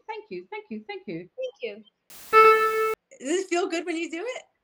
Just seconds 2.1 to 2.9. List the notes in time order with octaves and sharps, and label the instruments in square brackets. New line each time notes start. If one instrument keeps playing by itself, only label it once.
[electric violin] A4